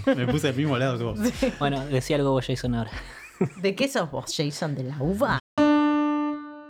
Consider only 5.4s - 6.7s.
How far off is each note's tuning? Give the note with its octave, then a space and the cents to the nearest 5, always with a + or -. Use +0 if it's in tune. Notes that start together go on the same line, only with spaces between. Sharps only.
D4 +15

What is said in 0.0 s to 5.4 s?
me puse al mismo lado que vos. Bueno, decía algo vos, Jason, ahora. ¿De qué sos vos, Jason? ¿De la uva?